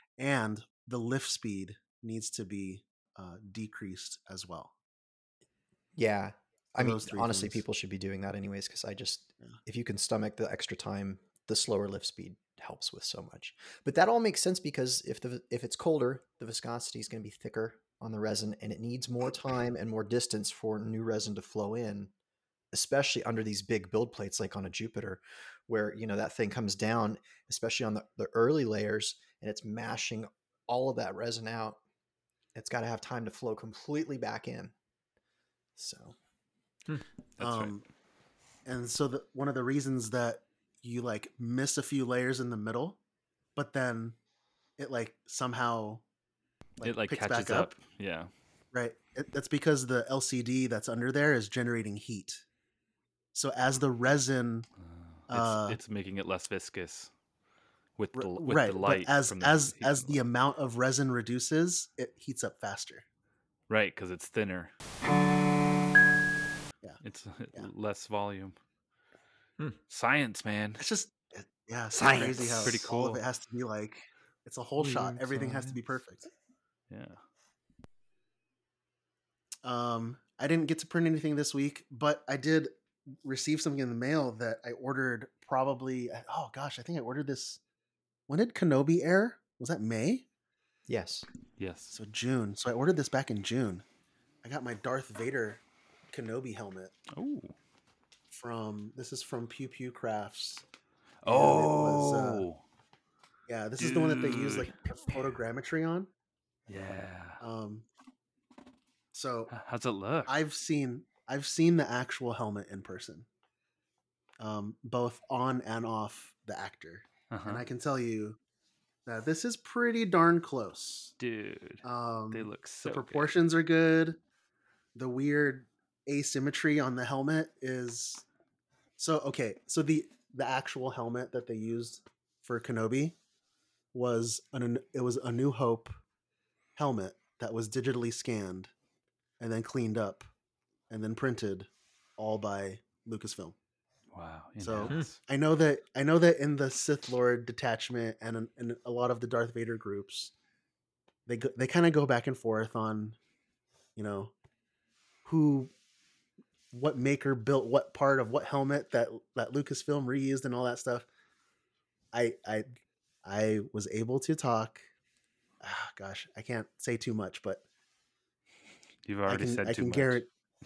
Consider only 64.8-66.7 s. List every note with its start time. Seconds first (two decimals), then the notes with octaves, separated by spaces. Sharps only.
65.02 D3 F#3
65.95 G#6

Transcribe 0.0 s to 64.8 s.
And the lift speed needs to be uh, decreased as well. yeah. I mean, honestly, things. people should be doing that anyways because I just, Yeah. if you can stomach the extra time, the slower lift speed helps with so much. But that all makes sense because if the if it's colder, the viscosity is going to be thicker on the resin, and it needs more time and more distance for new resin to flow in, especially under these big build plates like on a Jupiter, where you know that thing comes down, especially on the, the early layers, and it's mashing all of that resin out. It's got to have time to flow completely back in. So that's right um, And so the, one of the reasons that you like miss a few layers in the middle, but then it like somehow it like picks catches back up. yeah Right. It, that's because the LCD that's under there is generating heat. So as the resin Uh, it's making it less viscous with the with right, the light but as from the as heat as from the amount of resin reduces, it heats up faster. right because it's thinner.